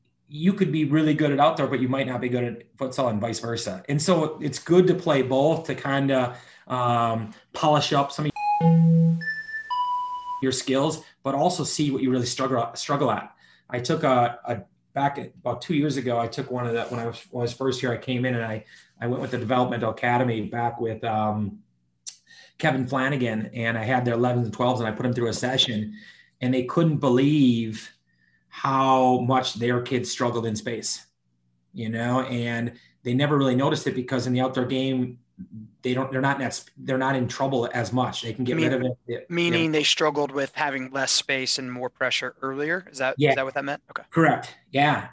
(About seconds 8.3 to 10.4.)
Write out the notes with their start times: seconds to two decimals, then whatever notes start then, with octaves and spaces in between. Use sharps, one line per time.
8.36 G#5
8.61 E3
9.21 A6
9.70 B5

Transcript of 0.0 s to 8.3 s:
you could be really good at outdoor, but you might not be good at futsal and vice versa. And so it's good to play both to kind of um, polish up some of